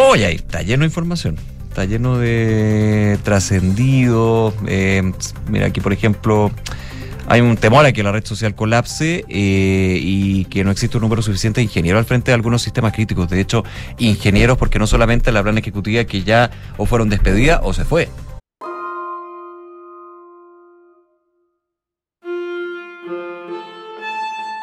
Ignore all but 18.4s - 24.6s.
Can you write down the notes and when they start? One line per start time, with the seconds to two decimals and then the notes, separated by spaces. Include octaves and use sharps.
18.61 F4 D#5 C6
22.25 F4
23.04 F3
23.51 A4
24.00 A5